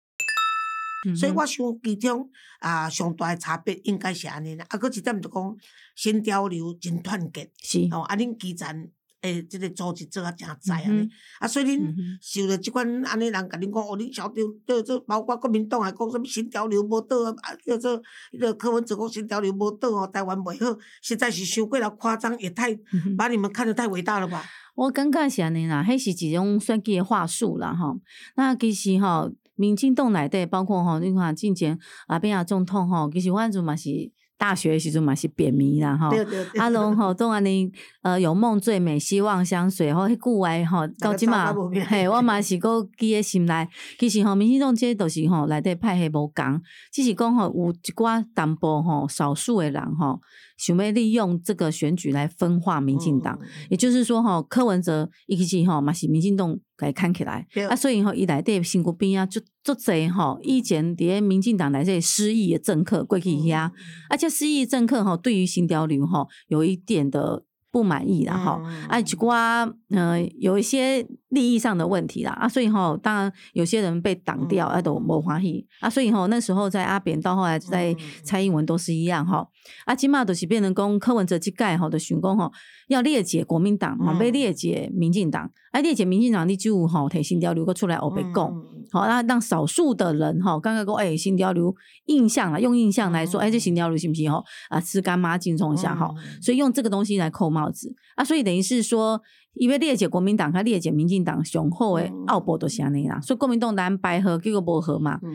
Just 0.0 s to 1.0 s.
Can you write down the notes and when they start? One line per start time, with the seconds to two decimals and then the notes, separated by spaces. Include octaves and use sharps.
0.20 E7
0.28 A6
0.37 E6